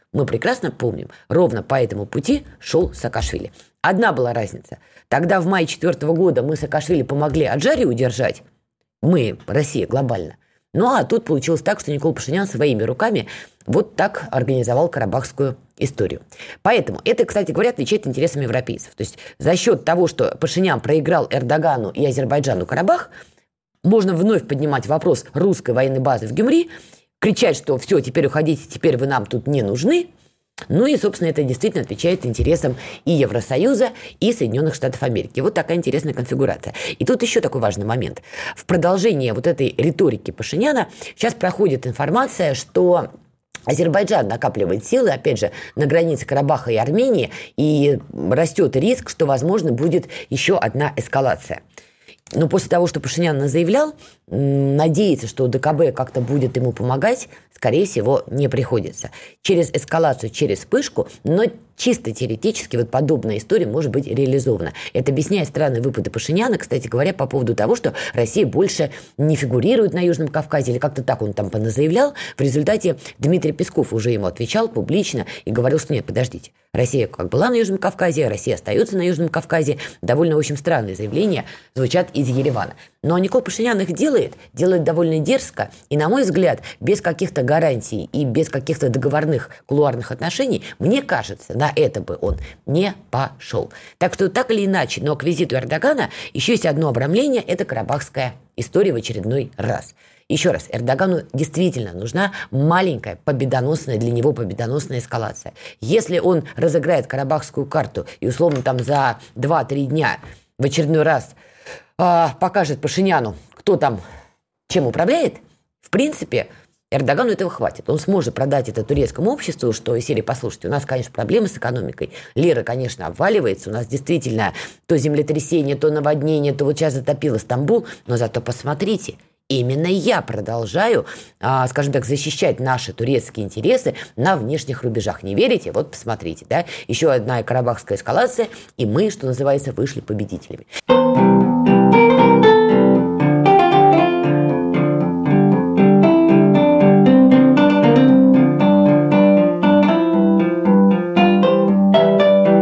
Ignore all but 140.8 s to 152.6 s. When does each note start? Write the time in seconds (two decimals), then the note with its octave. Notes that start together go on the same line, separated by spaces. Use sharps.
140.89 E2 C5
141.15 C3 E3 G3
141.41 E2
141.66 C3 E3 G3
141.92 E2 A#4
142.10 C5
142.17 C3 E3 G3 A#4
142.43 E2 A4
142.69 C3 E3 G3
142.95 F2
143.20 D3 F3
143.46 F2 G4
143.59 F4
143.71 D3 F3 G4
143.93 E4
143.97 F2 F4
144.23 D3 F3
144.49 F2
144.74 D3 F3
145.00 F2
145.26 D3 G3
145.52 F2
145.77 D3 G3
146.03 F2 E4
146.29 D3 G3
146.54 F2 D4
146.80 D3 G3
147.06 G2 C4
147.31 D3 F3 C4
147.57 G2 D4
147.70 D4
147.83 D3 F3 A#3
147.96 C4
148.08 G2
148.34 D3 F3
148.60 G2 D4
148.86 D3 F3
149.11 G2 D4
149.37 F3
149.63 G2 D4
149.83 D4
149.88 F3 E4
150.13 G2
150.40 F3
150.65 G2
150.91 F3
151.16 G2 F4
151.42 E3 G3 C5
151.68 G2
151.94 E3 G3 E5
152.19 G2 D5
152.45 E3 G3